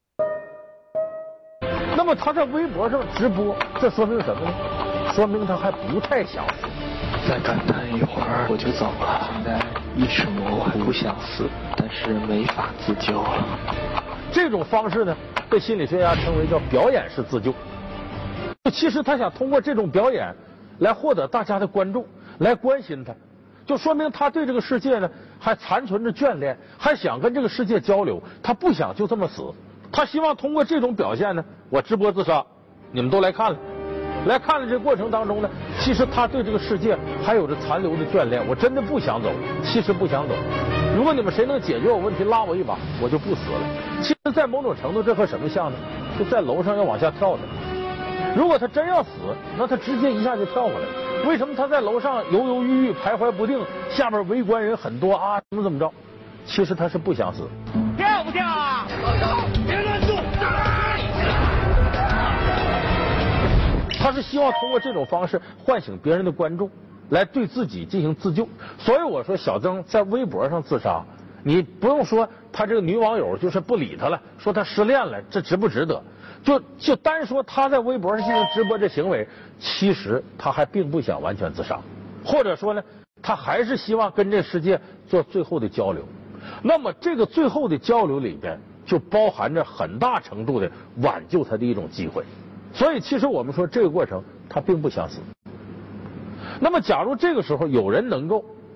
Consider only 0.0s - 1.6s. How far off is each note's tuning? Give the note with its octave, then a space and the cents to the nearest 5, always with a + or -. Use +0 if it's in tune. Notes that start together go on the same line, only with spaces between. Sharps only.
D#5 -15
D#5 +35